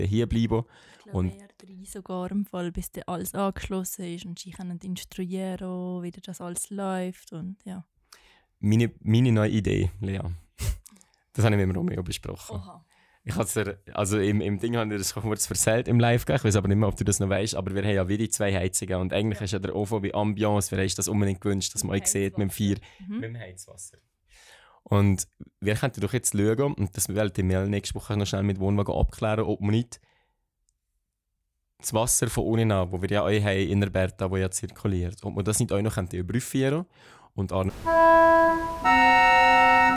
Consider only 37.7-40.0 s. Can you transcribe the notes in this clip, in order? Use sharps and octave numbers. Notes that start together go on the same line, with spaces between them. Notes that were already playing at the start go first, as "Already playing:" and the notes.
E4
C4 F#5 A#5 E6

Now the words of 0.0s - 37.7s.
hier bleiben. Ich glaube, Und- eher drei sogar im Fall, bis dann alles angeschlossen ist und sie können instruieren, wie das alles läuft und ja. Meine, meine neue Idee, Lea. Das habe ich mit dem Romeo besprochen. Oha. Ich dir, also im, im Ding habe ich das kurz erzählt im Live, ich weiß aber nicht mehr, ob du das noch weißt, aber wir haben ja wieder zwei Heizungen und eigentlich Ja. ist ja der Ofen wie Ambiance, wir haben das unbedingt gewünscht, dass man euch sieht mit dem Vier, Mhm. mit dem Heizwasser. Und wir könnten doch jetzt schauen, und das werden wir nächste Woche noch schnell mit Wohnwagen abklären, ob man nicht das Wasser von unten an, wo wir ja euch haben in der Berta, wo ja zirkuliert, ob man das nicht auch noch überprüfen und an